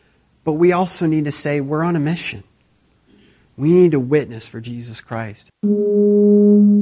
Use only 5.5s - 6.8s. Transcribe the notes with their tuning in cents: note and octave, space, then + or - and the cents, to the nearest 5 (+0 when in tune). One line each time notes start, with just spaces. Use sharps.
G#3 -15